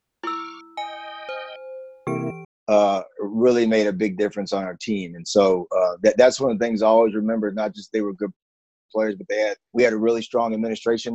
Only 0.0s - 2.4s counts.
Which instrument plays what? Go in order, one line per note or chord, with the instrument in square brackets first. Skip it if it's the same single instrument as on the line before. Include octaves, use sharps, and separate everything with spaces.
[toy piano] E4 E6 [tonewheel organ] C#6 D6 F6
[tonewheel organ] D#5 G5 [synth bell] G#5
[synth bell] C5
[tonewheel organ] C3 A#3 E4 [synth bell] E3 D7 [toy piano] G4